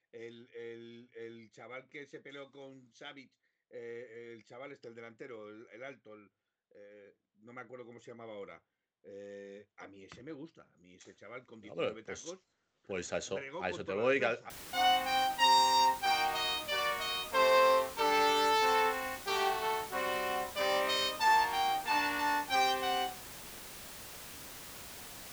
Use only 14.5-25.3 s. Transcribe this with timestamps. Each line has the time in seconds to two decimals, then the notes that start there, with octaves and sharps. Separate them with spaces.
14.73 C4 D#4 F#4 F#5
15.06 G5
15.38 C4 G4 A#5
16.03 A#3 D#4 F#4 G5
16.35 D#5
16.68 A#3 F#4 D5
17.00 D#5
17.32 A3 C4 G4 C5
17.97 G3 D4 G4 A4
18.62 C4 F#4
19.26 A3 D#4 F#4 G4
19.60 A4
19.92 G3 C4 F#4
20.56 G3 C4 D#4 G4 D5
20.88 D#5
21.21 A#3 D#4 F#4 A5
21.54 G5
21.86 A#3 D4 F#4 A5
22.18 A5
22.50 C4 G4 G5
22.83 F#5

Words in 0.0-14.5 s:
El, el, el chaval que se peleó con Savic, eh, el chaval este, el delantero, el, el alto, el, eh, no me acuerdo cómo se llamaba ahora. Eh, a mí ese me gusta. A mí ese chaval con No, pero, 19 pues, tacos pues a eso, a eso te voy, al, defensa.